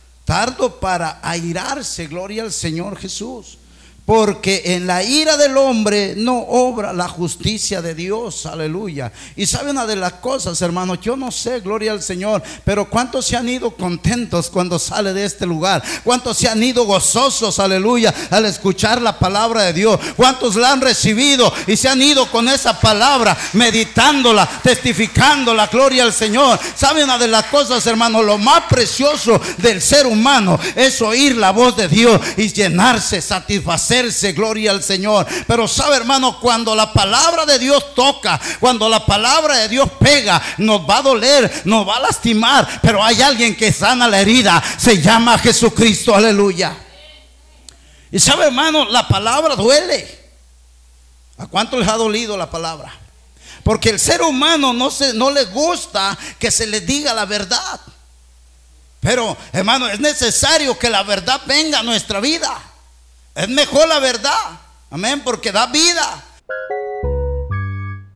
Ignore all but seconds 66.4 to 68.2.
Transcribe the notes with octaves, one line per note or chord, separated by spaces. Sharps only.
C5 D#5 F6 F#6 G#6
G#4 C#5 F#5 B6
C#2 B4 A#5
G2 D6 G#6 C#7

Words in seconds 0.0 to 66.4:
tardo para airarse, gloria al Señor Jesús. Porque en la ira del hombre no obra la justicia de Dios, aleluya. Y sabe una de las cosas, hermanos, yo no sé, gloria al Señor, pero cuántos se han ido contentos cuando sale de este lugar, cuántos se han ido gozosos, aleluya, al escuchar la palabra de Dios, cuántos la han recibido y se han ido con esa palabra, meditándola, testificándola, gloria al Señor. Sabe una de las cosas, hermanos, lo más precioso del ser humano es oír la voz de Dios y llenarse, satisfacer gloria al Señor. Pero sabe, hermano, cuando la palabra de Dios toca, cuando la palabra de Dios pega, nos va a doler, nos va a lastimar, pero hay alguien que sana la herida, se llama Jesucristo, aleluya. Y sabe, hermano, la palabra duele. ¿A cuánto les ha dolido la palabra? Porque el ser humano no, se, no le gusta que se le diga la verdad. Pero, hermano, es necesario que la verdad venga a nuestra vida. Es mejor la verdad. Amén, porque da vida.